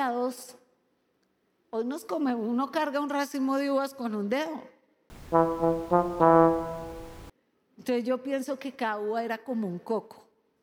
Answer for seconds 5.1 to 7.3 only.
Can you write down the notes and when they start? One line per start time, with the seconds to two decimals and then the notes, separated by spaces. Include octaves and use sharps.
5.33 E3
5.61 E3
5.91 F3
6.20 E3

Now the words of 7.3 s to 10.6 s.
Entonces yo pienso que cada uva era como un coco.